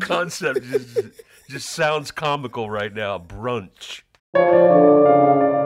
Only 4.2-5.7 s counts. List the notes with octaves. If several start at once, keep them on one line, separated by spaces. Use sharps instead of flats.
F3 C#5
D5
D3 D5
D5
C#3 F5
F5
D5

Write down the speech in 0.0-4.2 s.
concept just, just sounds comical right now. Brunch.